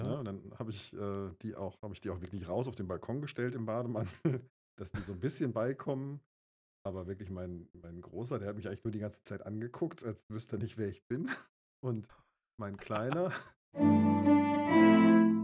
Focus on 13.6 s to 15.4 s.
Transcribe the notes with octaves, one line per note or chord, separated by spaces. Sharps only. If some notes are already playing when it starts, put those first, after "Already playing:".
G2 E3 A3 D4
D4
A2 F3 A3 C4 E4